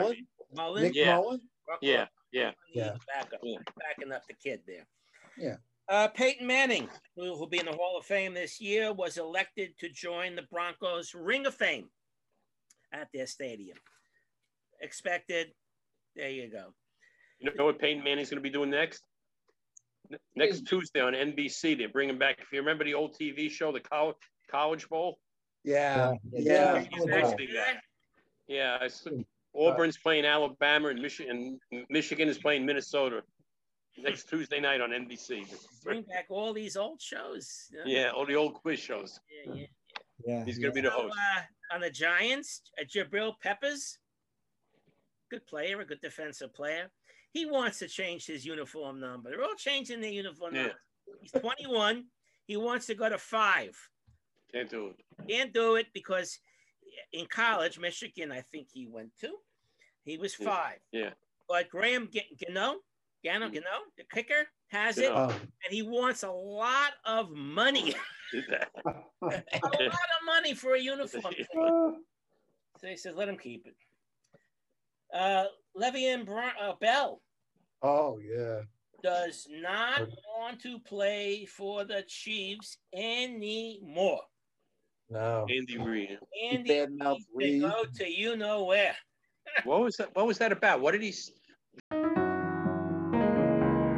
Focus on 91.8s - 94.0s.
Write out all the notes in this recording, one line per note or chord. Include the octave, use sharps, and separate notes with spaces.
D#4
E4
F#2 F#4
E3
F#2
E3
C#2 A#3
G#3
C#3 E3 G#3
C#2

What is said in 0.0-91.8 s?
Mullen? mean. Mullen. Nick Yeah. Mullen? Yeah, yeah. Yeah. Backup. Yeah. Backing up the kid there. Yeah. Uh, Peyton Manning, who will be in the Hall of Fame this year, was elected to join the Broncos Ring of Fame at their stadium. Expected. There you go. You know what Peyton Manning's going to be doing next? Next Tuesday on NBC, they're bringing back. If you remember the old TV show, the College College Bowl. Yeah. Yeah. Yeah. He's actually that. Yeah, I s- Auburn's playing Alabama and Michigan. And Michigan is playing Minnesota next Tuesday night on NBC. Bring back all these old shows. Yeah, all the old quiz shows. Yeah, yeah. Yeah. He's going to be the So, host. uh, on the Giants, uh, Jabril Peppers, good player, a good defensive player. He wants to change his uniform number. They're all changing their uniform Yeah. number. He's 21. He wants to go to five. Can't do it. Can't do it because in college, Michigan, I think he went to, he was five. Yeah. But Graham G- Gano, you know, the kicker, has it, Gano. Oh, and he wants a lot of money, a lot of money for a uniform. So he says, let him keep it. Uh, Le'Veon Br- uh, Bell oh yeah. does not want to play for the Chiefs anymore. No. Andy Reid. Andy badmouthed needs to Reid. go to you know where. What was that? What was that about? What did he? S-